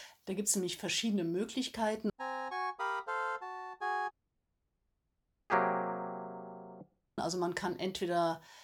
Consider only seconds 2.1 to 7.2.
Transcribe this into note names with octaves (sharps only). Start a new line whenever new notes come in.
C4 G#5 A#5
F#4 G#5 C#6
G4 A#4 F5 B5 D#6
A4 C5 F5
F#4 A5
F#4 G#4 G#5
C3 F#3 A#3 G4 G#4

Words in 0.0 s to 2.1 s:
Da gibt es nämlich verschiedene Möglichkeiten.